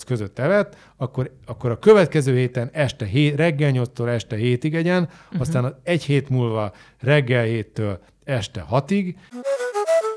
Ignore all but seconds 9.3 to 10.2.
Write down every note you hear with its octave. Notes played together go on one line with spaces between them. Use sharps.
B3
C#5
B4
G#4
E5
A4